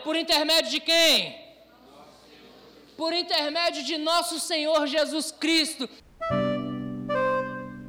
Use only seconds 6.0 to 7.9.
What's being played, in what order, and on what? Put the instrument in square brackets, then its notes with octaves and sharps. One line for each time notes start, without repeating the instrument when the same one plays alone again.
[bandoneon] E5
[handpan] C3 G3 B3 D4 [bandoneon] D5
[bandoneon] D5
C5